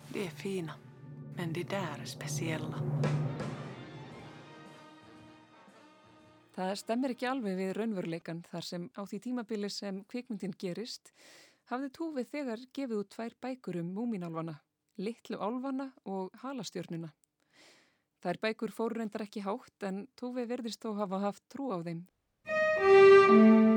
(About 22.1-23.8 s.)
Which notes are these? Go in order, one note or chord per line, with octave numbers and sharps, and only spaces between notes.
D#5
G4
A3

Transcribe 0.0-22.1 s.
Det är fina, men det där är speciella. Það stemmir ekki alveg við raunveruleikan þar sem á því tímabili sem kvikmyndin gerist hafði Túfið þegar gefið út tvær bækur um múminálfana, Littlu álfana og Halastjörnuna. Þær bækur fóru reyndar ekki hátt en Túfið verðist þó hafa haft trú á þeim